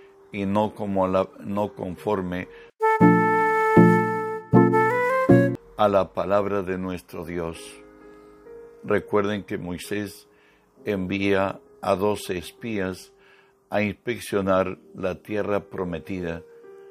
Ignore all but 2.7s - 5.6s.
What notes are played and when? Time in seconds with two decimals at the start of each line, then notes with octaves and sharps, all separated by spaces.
2.81 A4
3.00 A#2 F3 A3 D4 F4 A4
3.76 A#2 F3 A3 D4 F4
4.52 B2 F#3 A#3 C#4 F4 A4
4.72 A4
4.91 B4
5.10 C5
5.29 B2 F#3 A#3 C#4 F4 C#5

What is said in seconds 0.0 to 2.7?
y no, como la, no conforme